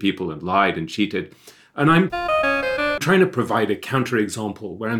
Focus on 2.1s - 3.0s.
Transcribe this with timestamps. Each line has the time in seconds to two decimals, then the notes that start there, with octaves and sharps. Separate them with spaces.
2.12 F4
2.28 D#5
2.43 C#4
2.62 C5
2.78 D4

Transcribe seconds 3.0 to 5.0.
trying to provide a counterexample where I'm